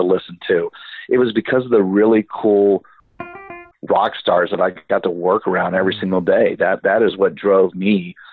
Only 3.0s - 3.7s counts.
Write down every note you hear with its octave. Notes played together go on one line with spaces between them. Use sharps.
F4
G4
F4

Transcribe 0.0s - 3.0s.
listen to. It was because of the really cool